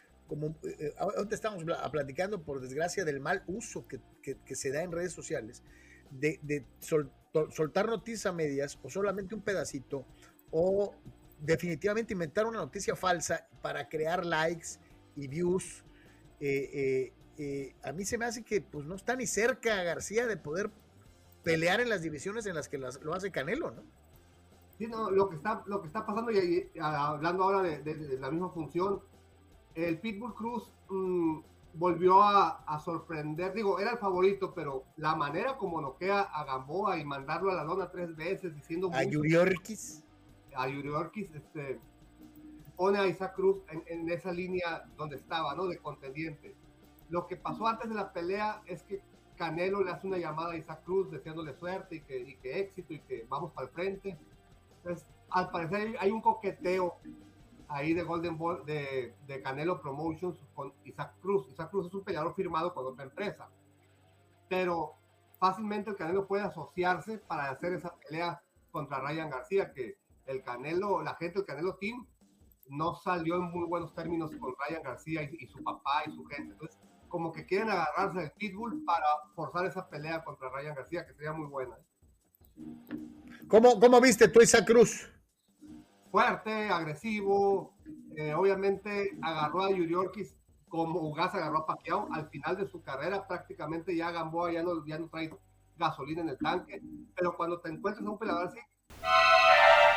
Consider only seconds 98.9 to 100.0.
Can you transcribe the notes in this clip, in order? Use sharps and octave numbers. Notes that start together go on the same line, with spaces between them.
E5 F#5 C6 D#6 E6 C7
D5 E5 F5 G5 A5 A#5